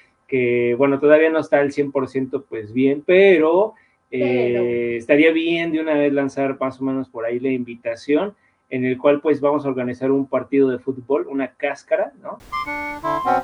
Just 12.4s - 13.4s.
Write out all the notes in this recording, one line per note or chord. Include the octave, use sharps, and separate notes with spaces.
C6 D6
D4 C#7
D3 E4 C6
B2 C4 C#4 F#5